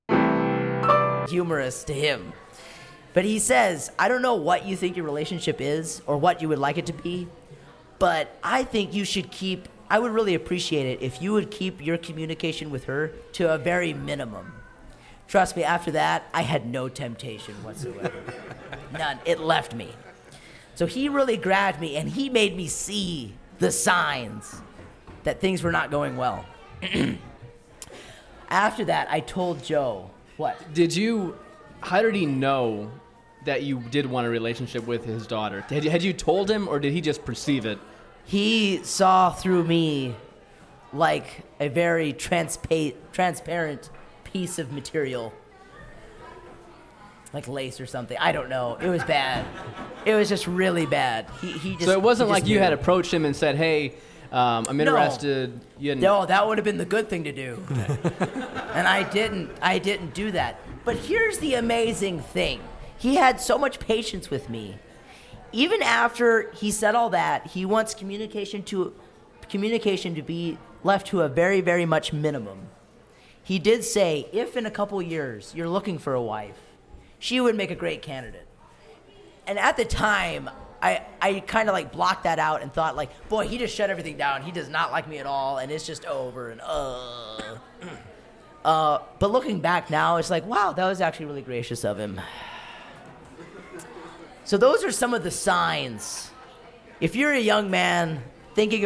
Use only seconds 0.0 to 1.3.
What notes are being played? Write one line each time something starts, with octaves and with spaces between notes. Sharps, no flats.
C2 C3 E3 A3
E6
D5 D6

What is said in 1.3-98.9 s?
humorous to him. But he says, I don't know what you think your relationship is or what you would like it to be, but I think you should keep I would really appreciate it if you would keep your communication with her to a very minimum. Trust me, after that, I had no temptation whatsoever. None. It left me. So he really grabbed me and he made me see the signs that things were not going well. After that, I told Joe, what? Did you? How did he know that you did want a relationship with his daughter? Had you, had you told him, or did he just perceive it? He saw through me like a very transpa- transparent piece of material. Like lace or something. I don't know. It was bad. It was just really bad. He, he just, so it wasn't like you had approached him and said, "Hey, um, I'm interested." You hadn't- No, that would have been the good thing to do. and I didn't. I didn't do that. But here's the amazing thing. He had so much patience with me. Even after he said all that, he wants communication to communication to be left to a very very much minimum. He did say if in a couple years you're looking for a wife, she would make a great candidate. And at the time, I, I kind of like blocked that out and thought like, boy, he just shut everything down. He does not like me at all, and it's just over. And uh, uh. But looking back now, it's like, wow, that was actually really gracious of him. So those are some of the signs. If you're a young man thinking